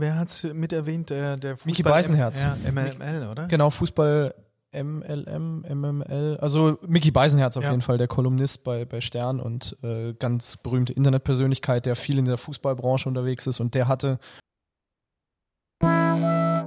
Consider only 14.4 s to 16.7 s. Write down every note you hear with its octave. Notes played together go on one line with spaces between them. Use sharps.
E3 C#4 E4
E5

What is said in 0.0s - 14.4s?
Wer hat's mit erwähnt? Der, der Fußball Micky Beisenherz. Ja, MLML, oder? Genau, Fußball MLM, MML, also Mickey Beisenherz auf Ja. jeden Fall, der Kolumnist bei, bei Stern und äh, ganz berühmte Internetpersönlichkeit, der viel in der Fußballbranche unterwegs ist und der hatte